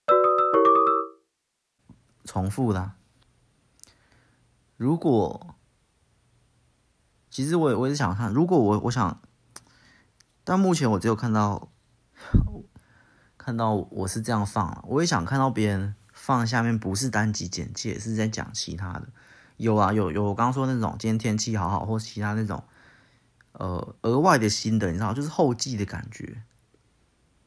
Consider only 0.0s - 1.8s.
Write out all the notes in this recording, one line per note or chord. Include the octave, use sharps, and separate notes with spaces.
F#4 B4 D5 E6
D#6
E6
E4 G4 A#4 C#5 C#6
D6
D#6
E6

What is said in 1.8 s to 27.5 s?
重复啦。如果，其实我也我也想看，如果我我想，但目前我只有看到。看到我是这样放了，我也想看到别人放下面不是单集简介，是在讲其他的。有啊，有有，我刚刚说那种今天天气好好，或其他那种，呃，额外的心得，你知道，就是后记的感觉。